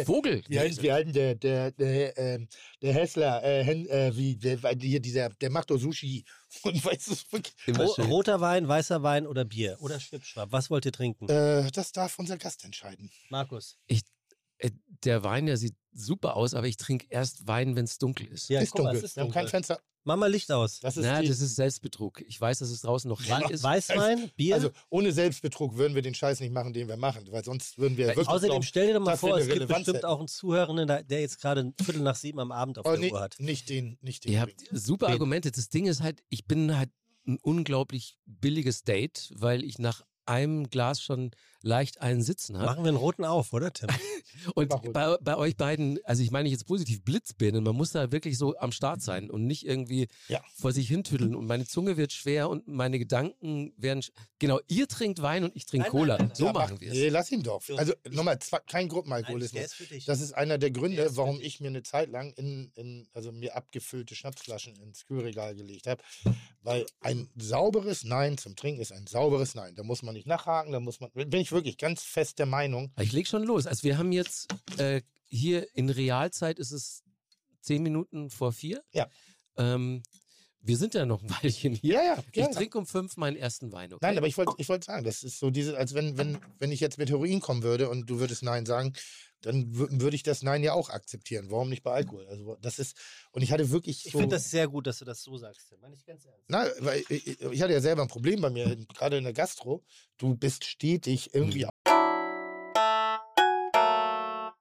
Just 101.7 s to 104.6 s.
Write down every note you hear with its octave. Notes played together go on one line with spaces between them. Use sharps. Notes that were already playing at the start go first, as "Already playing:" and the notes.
F#3 D4 E4
A3
F#4 G#5
F#3 A3 A#3